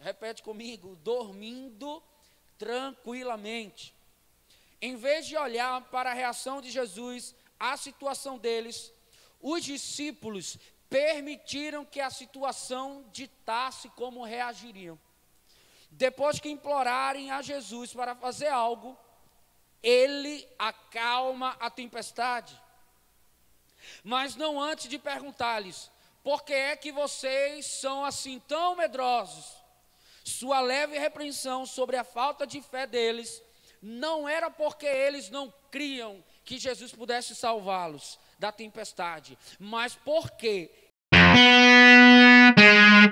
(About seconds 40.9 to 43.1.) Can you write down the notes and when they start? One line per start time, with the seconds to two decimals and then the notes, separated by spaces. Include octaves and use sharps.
41.13 F2
41.34 B3
42.57 G#3